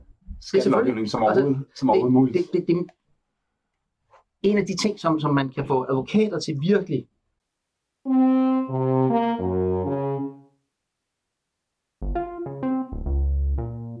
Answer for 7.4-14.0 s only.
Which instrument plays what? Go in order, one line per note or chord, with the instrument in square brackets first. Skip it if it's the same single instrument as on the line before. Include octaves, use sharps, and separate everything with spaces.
[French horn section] C4
C3
A#3
F#2
C#3
[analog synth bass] G1
F4
C#3
C4
D1
C#2
A#2